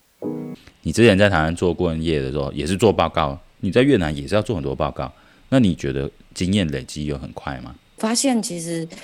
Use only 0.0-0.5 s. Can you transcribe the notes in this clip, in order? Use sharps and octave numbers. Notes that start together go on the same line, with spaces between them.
D#3 F#3 B3 D#4 G#4 B4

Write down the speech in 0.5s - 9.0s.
你之前在台湾做顾问业的时候也是做报告，你在越南也是要做很多报告，那你觉得经验累积有很快吗？发现其实